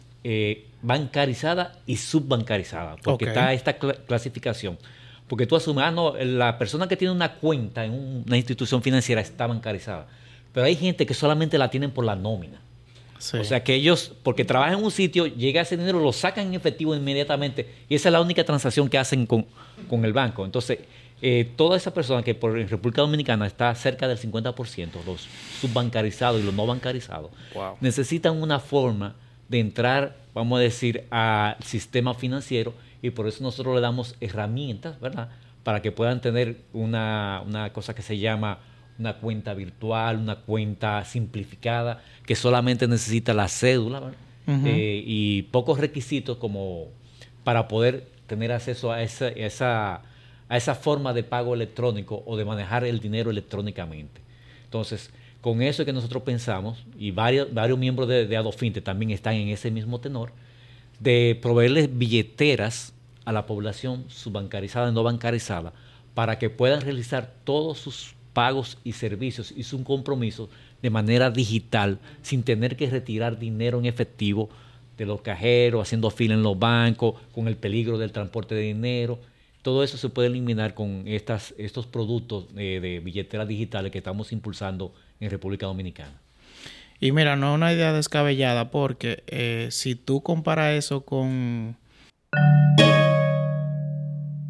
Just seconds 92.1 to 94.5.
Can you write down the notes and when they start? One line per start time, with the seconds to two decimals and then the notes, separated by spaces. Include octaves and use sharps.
92.33 D3 F#3
92.78 C#5 D#5 C#6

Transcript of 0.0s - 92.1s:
eh, bancarizadas y subbancarizadas, porque está esta cla- clasificación. Porque tú asumes, ah, no, la persona que tiene una cuenta en un- una institución financiera está bancarizada. Pero hay gente que solamente la tienen por la nómina. Sí. O sea que ellos, porque trabajan en un sitio, llega ese dinero, lo sacan en efectivo inmediatamente y esa es la única transacción que hacen con, con el banco. Entonces, eh, toda esa persona que por en República Dominicana está cerca del 50%, los subbancarizados y los no bancarizados, Wow. necesitan una forma de entrar, vamos a decir, al sistema financiero y por eso nosotros le damos herramientas, ¿verdad? Para que puedan tener una, una cosa que se llama una cuenta virtual, una cuenta simplificada, que solamente necesita la cédula. Eh, y pocos requisitos como para poder tener acceso a esa, esa, a esa forma de pago electrónico o de manejar el dinero electrónicamente. Entonces, con eso es que nosotros pensamos, y varios, varios miembros de, de Adofinte también están en ese mismo tenor, de proveerles billeteras a la población subbancarizada y no bancarizada para que puedan realizar todos sus pagos y servicios y sus compromisos de manera digital sin tener que retirar dinero en efectivo de los cajeros, haciendo fila en los bancos, con el peligro del transporte de dinero. Todo eso se puede eliminar con estas, estos productos eh, de billeteras digitales que estamos impulsando en República Dominicana. Y mira, no es una idea descabellada porque eh, si tú comparas eso con